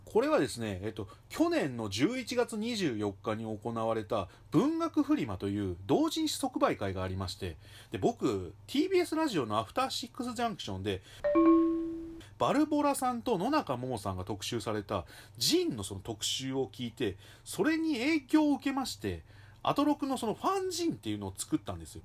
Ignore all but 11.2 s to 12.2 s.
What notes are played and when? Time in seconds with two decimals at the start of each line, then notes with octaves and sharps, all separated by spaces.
11.24 D5
11.35 E4
11.46 E4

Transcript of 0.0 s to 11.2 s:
これはですね、えっと、去年の11月24日に行われた文学フリマという同人誌即売会がありまして、で、僕、TBS ラジオのアフターシックスジャンクションで、